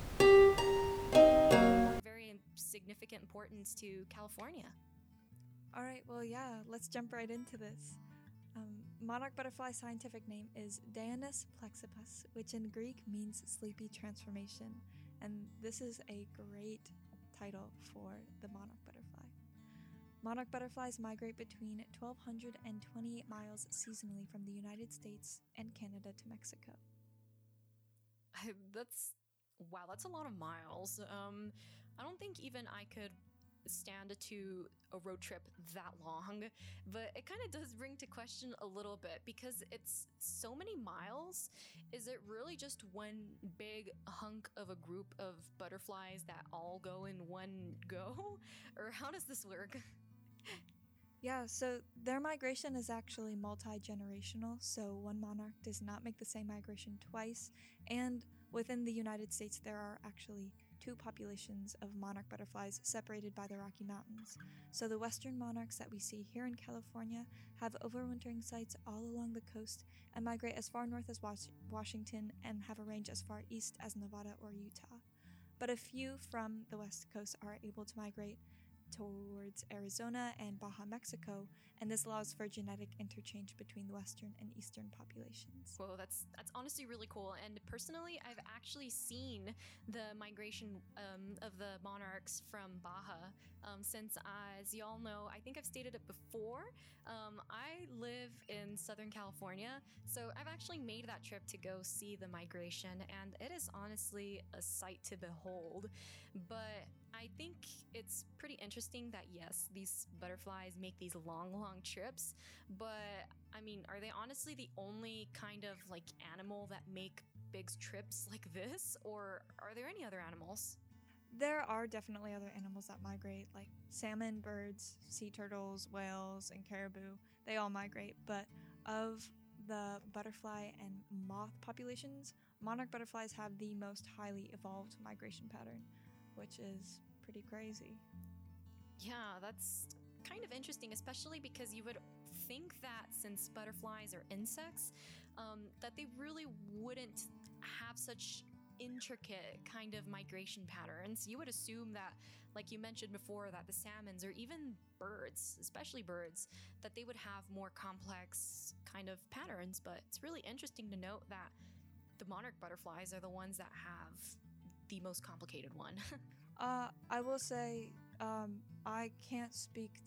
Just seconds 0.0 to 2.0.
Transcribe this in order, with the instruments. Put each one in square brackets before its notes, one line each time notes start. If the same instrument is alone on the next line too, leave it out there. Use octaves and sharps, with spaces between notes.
[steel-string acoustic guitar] G4
A#5
C4 D#4
F#3 A#3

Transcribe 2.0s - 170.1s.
very significant importance to California? All right, well, yeah, let's jump right into this. Um, monarch butterfly scientific name is Danaus plexippus, which in Greek means sleepy transformation, and this is a great title for the monarch butterfly. Monarch butterflies migrate between 1,200 and 28 miles seasonally from the United States and Canada to Mexico. that's wow, that's a lot of miles. Um, I don't think even I could stand to a road trip that long, but it kind of does bring to question a little bit because it's so many miles. Is it really just one big hunk of a group of butterflies that all go in one go? Or how does this work? Yeah, so their migration is actually multi generational, so one monarch does not make the same migration twice, and within the United States, there are actually two populations of monarch butterflies separated by the Rocky Mountains. So the western monarchs that we see here in California have overwintering sites all along the coast and migrate as far north as Was- Washington and have a range as far east as Nevada or Utah. But a few from the west coast are able to migrate towards Arizona and Baja Mexico, and this allows for genetic interchange between the western and eastern populations. Whoa, that's that's honestly really cool. And personally, I've actually seen the migration um, of the monarchs from Baja. Um, since, as y'all know, I think I've stated it before. Um, I live in Southern California, so I've actually made that trip to go see the migration, and it is honestly a sight to behold. But I think it's pretty interesting that yes, these butterflies make these long, long trips. But I mean, are they honestly the only kind of like animal that make big trips like this, or are there any other animals? There are definitely other animals that migrate, like salmon, birds, sea turtles, whales, and caribou. They all migrate, but of the butterfly and moth populations, monarch butterflies have the most highly evolved migration pattern, which is pretty crazy. Yeah, that's kind of interesting, especially because you would think that since butterflies are insects, um, that they really wouldn't have such intricate kind of migration patterns. You would assume that, like you mentioned before, that the salmons or even birds, especially birds, that they would have more complex kind of patterns. But it's really interesting to note that the monarch butterflies are the ones that have the most complicated one. uh, I will say um, I can't speak